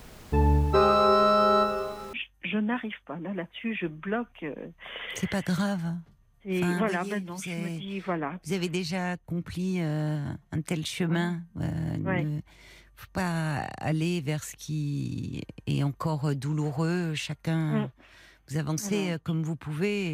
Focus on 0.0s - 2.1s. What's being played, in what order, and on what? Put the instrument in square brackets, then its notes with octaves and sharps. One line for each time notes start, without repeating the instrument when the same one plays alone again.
[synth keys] D2 D3 A5
[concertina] G#3 E6 [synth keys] G4 C5 D#6